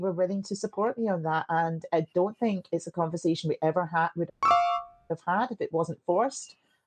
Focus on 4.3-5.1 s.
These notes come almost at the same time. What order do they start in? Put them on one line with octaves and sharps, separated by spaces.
C#6 E6 D6 F5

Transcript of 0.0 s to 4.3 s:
were willing to support me on that. And I don't think it's a conversation we ever had would